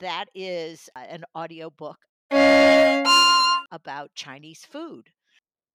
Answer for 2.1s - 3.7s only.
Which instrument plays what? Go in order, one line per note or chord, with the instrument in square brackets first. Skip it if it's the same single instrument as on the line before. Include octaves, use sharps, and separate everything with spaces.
[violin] C#4 F5 [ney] D#5
[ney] C6 [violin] F6